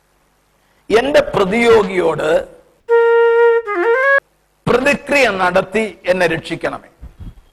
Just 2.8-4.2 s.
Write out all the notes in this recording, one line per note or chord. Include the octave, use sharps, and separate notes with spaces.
A#4
G#4
F4
A#4
C5
C#5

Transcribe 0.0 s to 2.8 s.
എന്റെ പ്രതിയോഗിയോട്